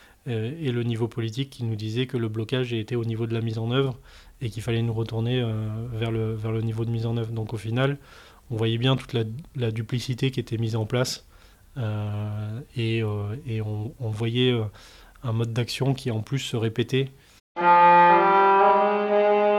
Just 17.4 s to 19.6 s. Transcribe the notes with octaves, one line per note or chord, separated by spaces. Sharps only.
F3
G3
G#3
G#3